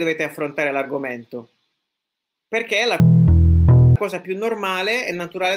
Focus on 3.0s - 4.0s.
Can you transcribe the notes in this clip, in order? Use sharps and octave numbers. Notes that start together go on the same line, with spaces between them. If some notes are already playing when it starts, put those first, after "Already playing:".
Already playing: B2 E3
E2
B2